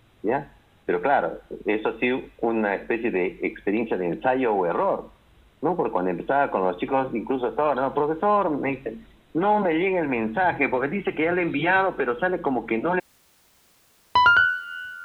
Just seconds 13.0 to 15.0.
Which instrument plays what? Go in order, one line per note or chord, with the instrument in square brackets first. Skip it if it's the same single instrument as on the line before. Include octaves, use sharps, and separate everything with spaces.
[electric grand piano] B5
F6
F#6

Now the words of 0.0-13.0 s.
¿ya? Pero claro, eso ha sido una especie de experiencia de ensayo o error, ¿no? Porque cuando empezaba con los chicos, incluso hasta ahora, profesor, me dicen, no me llega el mensaje, porque dice que ya lo he enviado, pero sale como que no lo